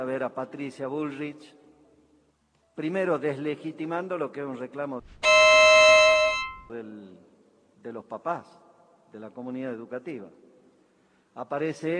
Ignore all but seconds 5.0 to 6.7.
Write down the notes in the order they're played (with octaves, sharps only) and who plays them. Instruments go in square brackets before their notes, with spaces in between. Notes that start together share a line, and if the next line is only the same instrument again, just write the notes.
[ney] D#5 [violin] C6 E6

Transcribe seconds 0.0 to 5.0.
ver a Patricia Bullrich primero deslegitimando lo que es un reclamo